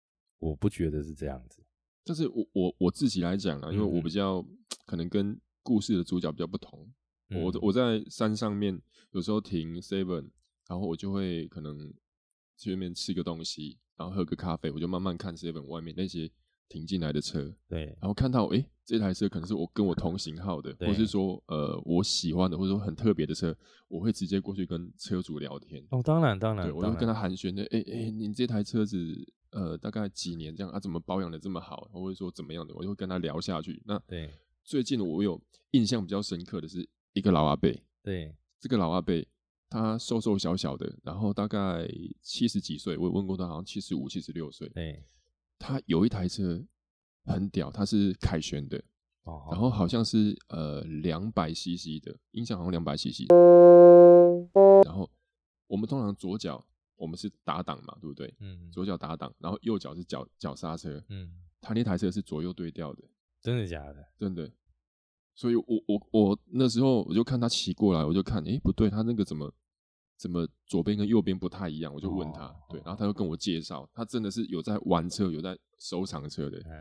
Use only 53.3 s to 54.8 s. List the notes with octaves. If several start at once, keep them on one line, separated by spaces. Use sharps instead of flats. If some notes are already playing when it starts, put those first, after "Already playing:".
Already playing: F3
G3